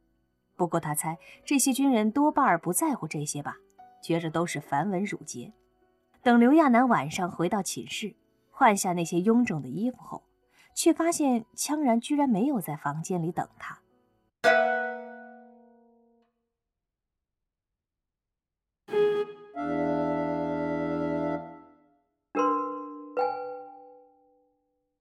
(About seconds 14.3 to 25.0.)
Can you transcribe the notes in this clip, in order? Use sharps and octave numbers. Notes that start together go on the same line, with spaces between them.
A#3 B4 E5 F#5
G#4
E2 D4 E5 F5
D4 G4 A#4 B4 C6
B4 G5 G#5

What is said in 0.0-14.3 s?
不过他猜这些军人多半不在乎这些吧，觉着都是繁文缛节。等刘亚楠晚上回到寝室，换下那些臃肿的衣服后，却发现羌然居然没有在房间里等他，